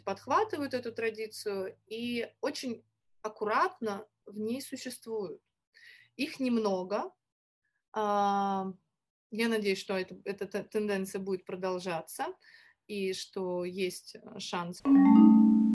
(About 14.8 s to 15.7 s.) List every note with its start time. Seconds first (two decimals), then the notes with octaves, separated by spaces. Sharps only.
14.85 C#4
14.95 G3
15.05 A3
15.15 D#4